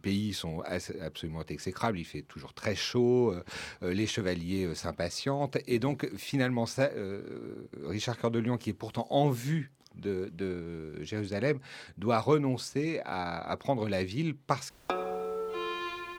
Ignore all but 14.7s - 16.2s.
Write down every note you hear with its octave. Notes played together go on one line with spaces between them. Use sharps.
F#3 A4
F4